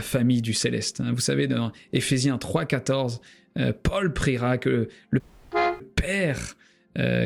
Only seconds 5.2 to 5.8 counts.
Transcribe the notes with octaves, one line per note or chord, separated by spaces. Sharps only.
F4 G#4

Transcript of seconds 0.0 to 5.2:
famille du céleste. Hein, vous savez, dans Éphésiens 3.14, euh, Paul priera que le